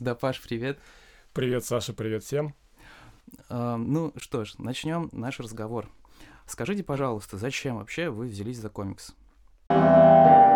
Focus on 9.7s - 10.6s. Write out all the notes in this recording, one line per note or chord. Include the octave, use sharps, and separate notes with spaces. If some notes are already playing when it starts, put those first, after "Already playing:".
Already playing: E2 E3 G3 C4 F5
E5
G5
E3 A#3 D4 G4 G5